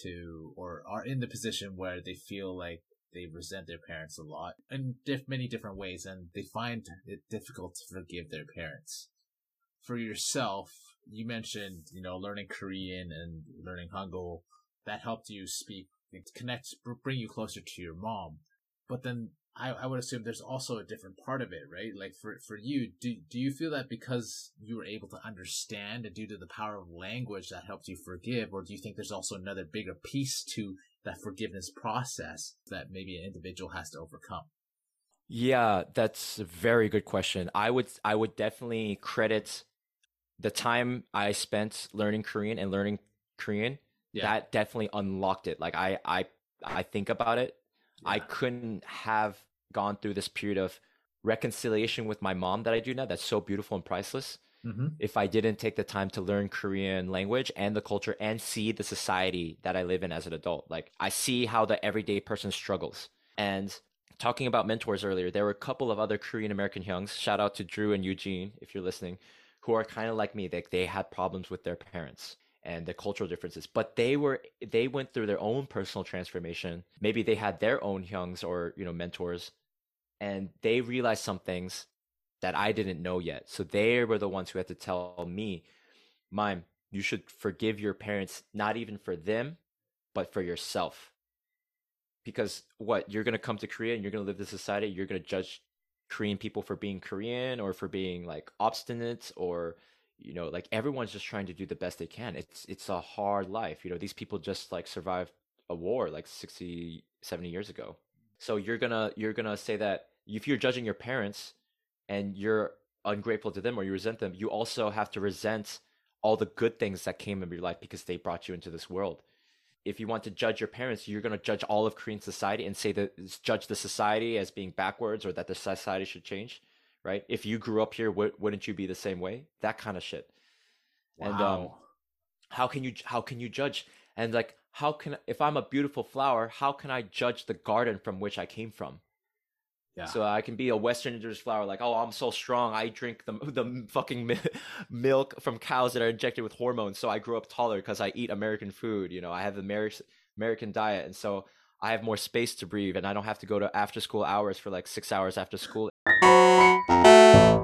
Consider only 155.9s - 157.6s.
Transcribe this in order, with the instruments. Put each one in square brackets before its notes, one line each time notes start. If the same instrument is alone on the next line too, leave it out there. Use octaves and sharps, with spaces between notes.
[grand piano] A6 A#6
[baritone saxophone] F#3 [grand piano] C5 B5 C#6
[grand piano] B5 C#7
[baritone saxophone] F2 [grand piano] A#5
[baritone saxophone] A3 [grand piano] F#4
[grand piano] A1